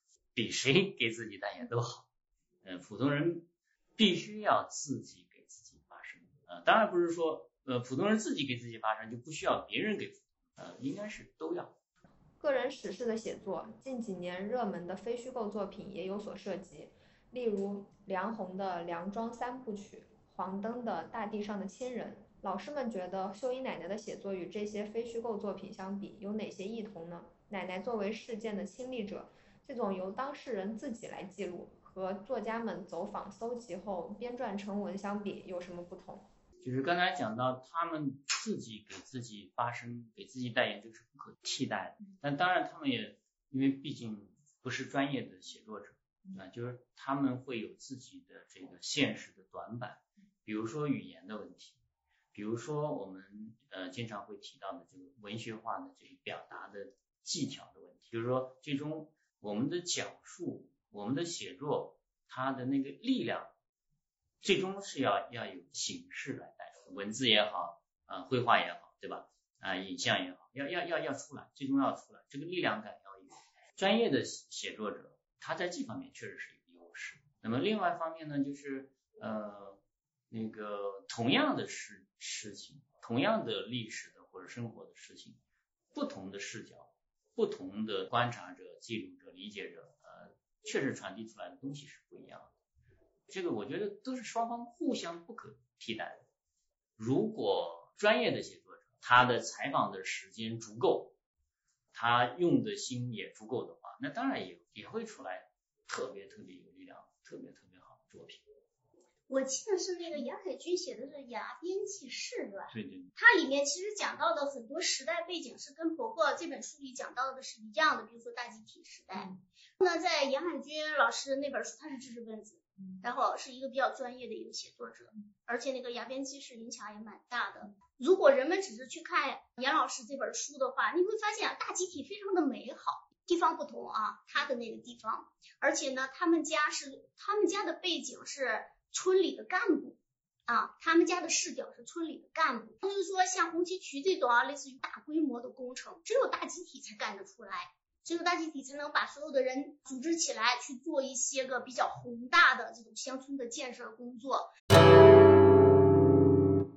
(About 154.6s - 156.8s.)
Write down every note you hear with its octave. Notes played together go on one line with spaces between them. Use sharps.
G2 C#3 E3